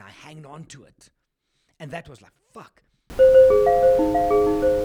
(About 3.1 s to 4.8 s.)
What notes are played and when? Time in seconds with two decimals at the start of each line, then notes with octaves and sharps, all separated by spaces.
3.19 C5
3.35 C5
3.50 G#4
3.66 F5
3.83 C5
3.99 D#4
4.15 F5
4.31 G#4
4.47 D#4
4.62 C5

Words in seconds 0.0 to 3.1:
I hanged on to it. And that was like, fuck,